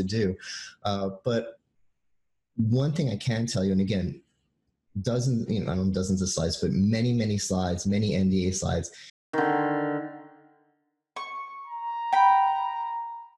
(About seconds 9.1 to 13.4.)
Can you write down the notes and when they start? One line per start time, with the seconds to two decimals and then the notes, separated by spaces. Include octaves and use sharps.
9.33 D3 D#3
11.16 C#6
11.65 A#5
12.13 G5 B5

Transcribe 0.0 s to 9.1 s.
do. Uh, but one thing i can tell you and again dozens you know i don't know dozens of slides but many many slides many nda slides